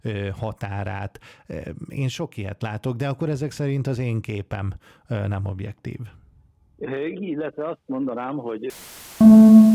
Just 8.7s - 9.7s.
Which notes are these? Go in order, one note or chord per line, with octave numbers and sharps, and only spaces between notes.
A3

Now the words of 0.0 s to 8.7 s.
határát. Én sok ilyet látok, de akkor ezek szerint az én képem nem objektív. Illetve azt mondanám, hogy